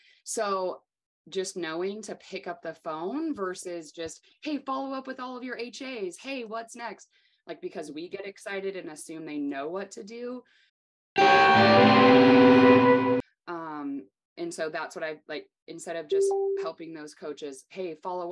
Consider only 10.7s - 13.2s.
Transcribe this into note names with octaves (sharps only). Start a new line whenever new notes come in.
G4 C#5 G5
A2 D5
B2 C4 B4